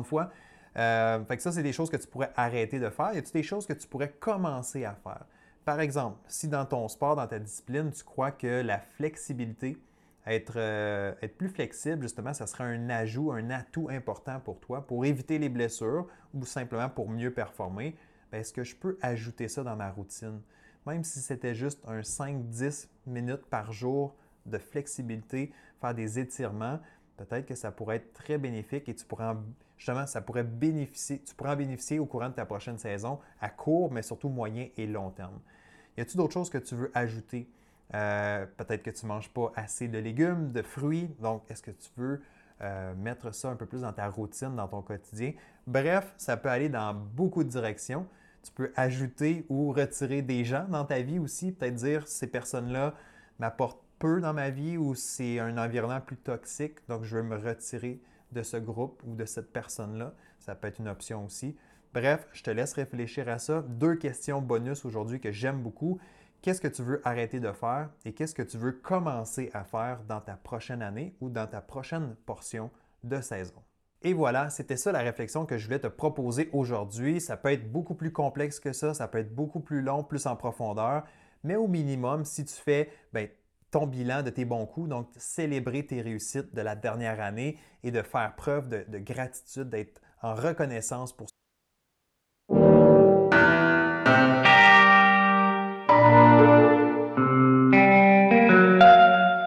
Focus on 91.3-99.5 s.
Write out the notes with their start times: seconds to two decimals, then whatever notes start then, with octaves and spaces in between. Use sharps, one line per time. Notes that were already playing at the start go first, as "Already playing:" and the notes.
92.51 A1 D#2 G3
93.32 E2
94.06 C3
94.45 G3 G4 A#4
95.89 A#2 D4 D5 A#5 B5
96.39 A4
97.17 C3
97.73 G3
98.31 A#3
98.49 F#3
98.81 F5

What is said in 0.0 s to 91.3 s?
fois. Euh, fait que ça, c'est des choses que tu pourrais arrêter de faire. Y a-t-il des choses que tu pourrais commencer à faire? Par exemple, si dans ton sport, dans ta discipline, tu crois que la flexibilité, être, euh, être plus flexible, justement, ça serait un ajout, un atout important pour toi pour éviter les blessures ou simplement pour mieux performer, est-ce que je peux ajouter ça dans ma routine? Même si c'était juste un 5-10 minutes par jour de flexibilité, faire des étirements, peut-être que ça pourrait être très bénéfique et tu pourrais justement, ça pourrait bénéficier, tu pourrais en bénéficier au courant de ta prochaine saison à court, mais surtout moyen et long terme. Y a-t-il d'autres choses que tu veux ajouter? Euh, peut-être que tu ne manges pas assez de légumes, de fruits, donc est-ce que tu veux euh, mettre ça un peu plus dans ta routine, dans ton quotidien. Bref, ça peut aller dans beaucoup de directions. Tu peux ajouter ou retirer des gens dans ta vie aussi, peut-être dire ces personnes-là m'apportent peu dans ma vie ou c'est un environnement plus toxique, donc je veux me retirer de ce groupe ou de cette personne-là. Ça peut être une option aussi. Bref, je te laisse réfléchir à ça. Deux questions bonus aujourd'hui que j'aime beaucoup qu'est-ce que tu veux arrêter de faire et qu'est-ce que tu veux commencer à faire dans ta prochaine année ou dans ta prochaine portion de saison? Et voilà, c'était ça la réflexion que je voulais te proposer aujourd'hui. Ça peut être beaucoup plus complexe que ça, ça peut être beaucoup plus long, plus en profondeur, mais au minimum, si tu fais ben, ton bilan de tes bons coups, donc célébrer tes réussites de la dernière année et de faire preuve de, de gratitude, d'être en reconnaissance pour